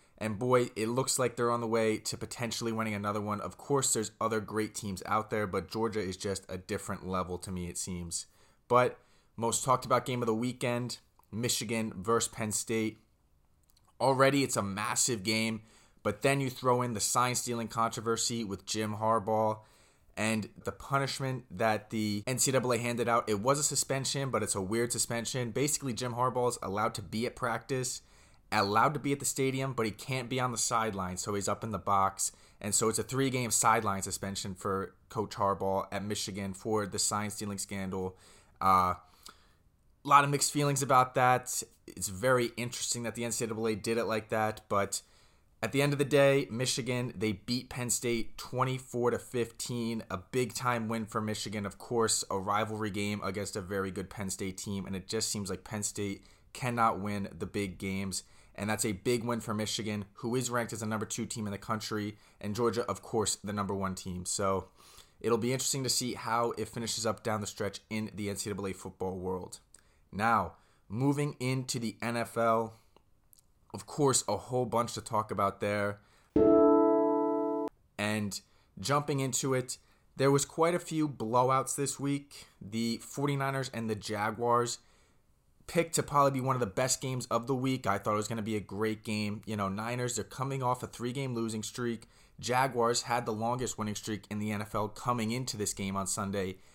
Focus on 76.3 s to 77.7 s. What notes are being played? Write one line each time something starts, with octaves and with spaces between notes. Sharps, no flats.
D4 E4 A4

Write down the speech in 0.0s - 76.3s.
And boy, it looks like they're on the way to potentially winning another one. Of course, there's other great teams out there, but Georgia is just a different level to me, it seems. But most talked about game of the weekend Michigan versus Penn State. Already, it's a massive game, but then you throw in the sign stealing controversy with Jim Harbaugh and the punishment that the NCAA handed out, it was a suspension, but it's a weird suspension. Basically, Jim Harbaugh is allowed to be at practice, allowed to be at the stadium, but he can't be on the sideline, so he's up in the box. And so it's a three game sideline suspension for Coach Harbaugh at Michigan for the sign stealing scandal. Uh, a lot of mixed feelings about that. It's very interesting that the NCAA did it like that, but at the end of the day, Michigan they beat Penn State 24 to 15, a big time win for Michigan. Of course, a rivalry game against a very good Penn State team, and it just seems like Penn State cannot win the big games. And that's a big win for Michigan, who is ranked as the number two team in the country, and Georgia, of course, the number one team. So it'll be interesting to see how it finishes up down the stretch in the NCAA football world. Now, moving into the NFL, of course, a whole bunch to talk about there.